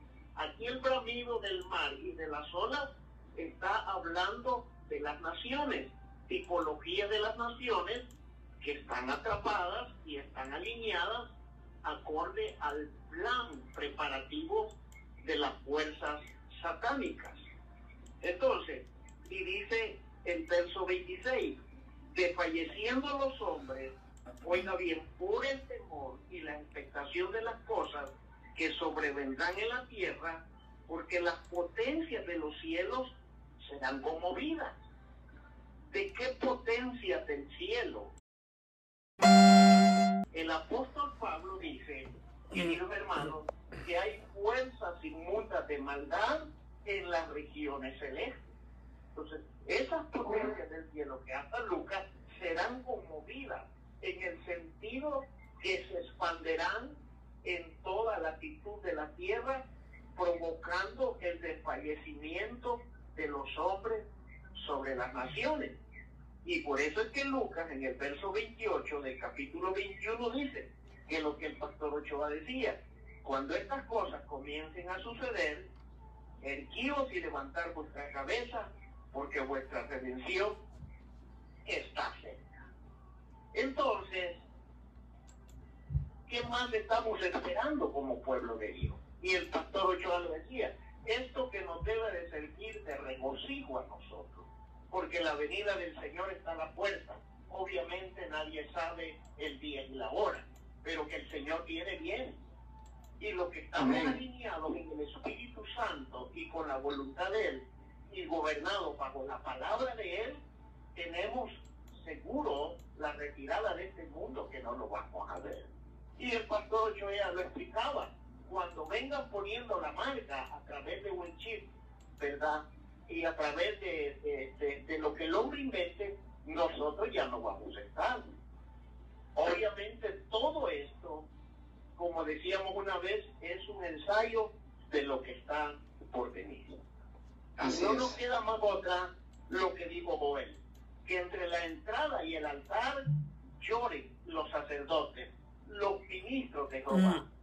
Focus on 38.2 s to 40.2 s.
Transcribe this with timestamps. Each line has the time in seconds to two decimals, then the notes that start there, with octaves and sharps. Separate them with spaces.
39.20 G3 F5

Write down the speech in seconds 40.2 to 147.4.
El apóstol Pablo dice, queridos hermanos, que hay fuerzas inmundas de maldad en las regiones celestes. Entonces, esas potencias del cielo que hasta Lucas serán conmovidas en el sentido que se expanderán en toda latitud de la tierra, provocando el desfallecimiento de los hombres sobre las naciones. Y por eso es que Lucas en el verso 28 del capítulo 21 dice que lo que el pastor Ochoa decía, cuando estas cosas comiencen a suceder, erguíos y levantar vuestra cabeza, porque vuestra redención está cerca. Entonces, ¿qué más estamos esperando como pueblo de Dios? Y el pastor Ochoa lo decía, esto que nos debe de servir de regocijo a nosotros, porque la venida del Señor está a la puerta. Obviamente nadie sabe el día y la hora, pero que el Señor viene bien. Y los que estamos alineados en el Espíritu Santo y con la voluntad de Él y gobernados bajo la palabra de Él, tenemos seguro la retirada de este mundo que no lo vamos a ver. Y el pastor Joea lo explicaba, cuando vengan poniendo la marca a través de un chip, ¿verdad? Y a través de, de- de- de lo que el hombre invente, nosotros ya no vamos a estar. Como decíamos una vez, es un ensayo de lo que está por venir. Así no es. nos queda más otra lo que dijo Joel, que entre la entrada y el altar lloren los sacerdotes, los ministros de Jehová,